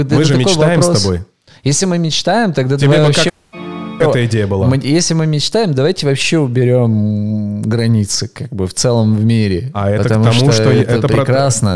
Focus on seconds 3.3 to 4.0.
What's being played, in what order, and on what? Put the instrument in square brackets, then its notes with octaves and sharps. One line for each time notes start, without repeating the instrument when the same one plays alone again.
[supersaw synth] F#2 D3 F3 A3 C#6 D#6